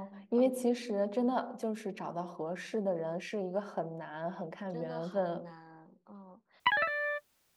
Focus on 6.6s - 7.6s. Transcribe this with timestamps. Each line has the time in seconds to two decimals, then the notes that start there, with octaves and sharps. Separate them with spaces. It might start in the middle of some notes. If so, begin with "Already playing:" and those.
6.67 B5
6.72 G#5
6.77 D5
6.82 E5
6.87 D5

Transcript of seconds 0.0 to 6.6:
因为嗯，其实真的就是找到合适的人是一个很难、很看缘分。很难，嗯，